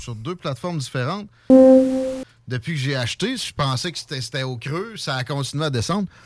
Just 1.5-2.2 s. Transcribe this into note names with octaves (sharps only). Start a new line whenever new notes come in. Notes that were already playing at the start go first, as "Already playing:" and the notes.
Already playing: C4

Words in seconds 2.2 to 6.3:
Depuis que j'ai acheté, je pensais que c'était au creux, ça a continué à descendre,